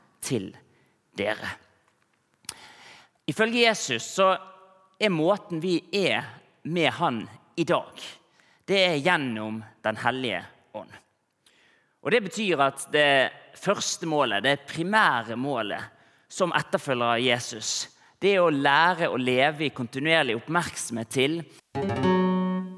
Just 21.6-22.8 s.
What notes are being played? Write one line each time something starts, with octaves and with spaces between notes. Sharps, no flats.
C#3
G3
A#2
C3
F#3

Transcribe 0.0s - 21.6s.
til dere. Ifølge Jesus så er måten vi er med han i dag, det er gjennom Den hellige ånd. Og Det betyr at det første målet, det primære målet som etterfølger av Jesus, det å lære å leve i kontinuerlig oppmerksomhet til